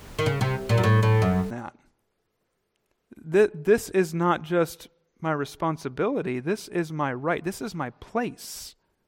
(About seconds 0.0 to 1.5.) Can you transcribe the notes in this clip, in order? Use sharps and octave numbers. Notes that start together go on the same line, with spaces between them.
D#3
C#3
C3
A#2
F#2
A2
A2
F#2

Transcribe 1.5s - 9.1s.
that. This is not just my responsibility, this is my right, this is my place,